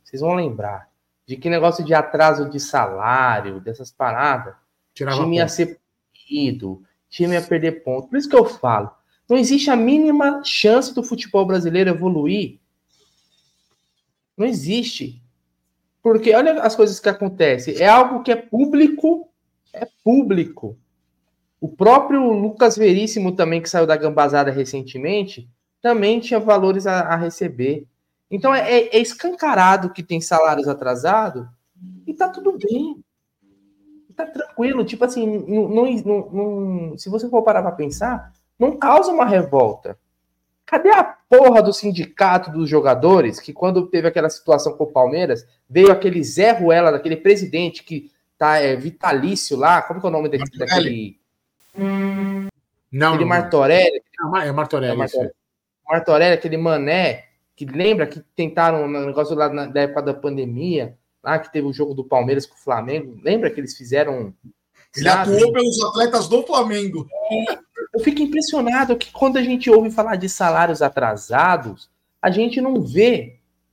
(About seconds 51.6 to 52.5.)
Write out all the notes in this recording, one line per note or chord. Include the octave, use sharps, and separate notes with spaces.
G3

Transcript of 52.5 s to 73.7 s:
Não. Aquele Martorelli. Não, é Martorelli. É Martorelli. Martorelli, aquele mané que lembra que tentaram no negócio lá na, da época da pandemia, lá que teve o jogo do Palmeiras com o Flamengo. Lembra que eles fizeram. Ele sabe? atuou pelos atletas do Flamengo. É, eu fico impressionado que quando a gente ouve falar de salários atrasados, a gente não vê